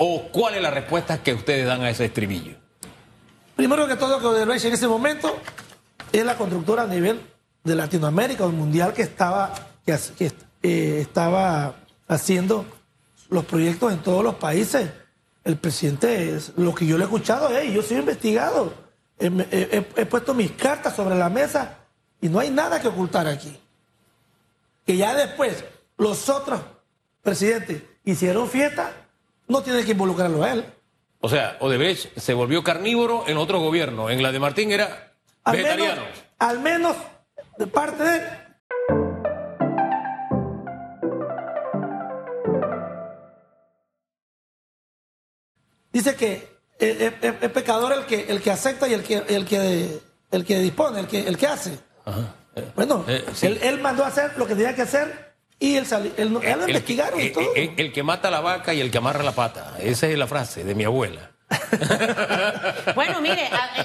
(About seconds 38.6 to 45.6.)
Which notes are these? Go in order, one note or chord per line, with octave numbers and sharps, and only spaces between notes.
B4
F2 D3 F3 A3 C5
D5
D3 G3 C4 E4 E5
G5
A5
G5
E2 C3 G3 C4 E4
F5
C3 G3 C4 E4 B4
C5
D5
E5
F5
E5
D5
C5
D3 G3 D4 E5
F5
G5
E5
C5
B4
G2 D3 F3 B3 A4
C5
D5
E5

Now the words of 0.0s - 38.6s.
¿O cuál es la respuesta que ustedes dan a ese estribillo? Primero que todo, que Odebrecht en ese momento es la constructora a nivel de Latinoamérica o mundial que estaba, que, eh, estaba haciendo los proyectos en todos los países. El presidente, es, lo que yo le he escuchado, es, yo soy investigado, he, he- he- he puesto mis cartas sobre la mesa y no hay nada que ocultar aquí. Que ya después los otros presidentes hicieron fiesta, no tiene que involucrarlo a él. O sea, Odebrecht se volvió carnívoro en otro gobierno, en la de Martín era Al menos, vegetariano. al menos de parte de él,